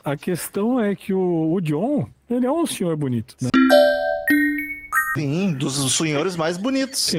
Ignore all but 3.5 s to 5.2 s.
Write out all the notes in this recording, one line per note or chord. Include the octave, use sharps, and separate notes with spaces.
C4 E4
D5 E5 F#5 G6
D4 A#6
C#7
D#6 E6 G6 A#6